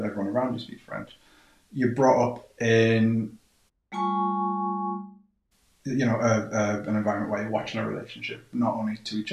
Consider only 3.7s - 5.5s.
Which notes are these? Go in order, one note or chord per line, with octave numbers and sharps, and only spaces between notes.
G3 A3 F4 G#5 C#6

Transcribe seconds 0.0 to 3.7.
everyone around you speaks French. You're brought up in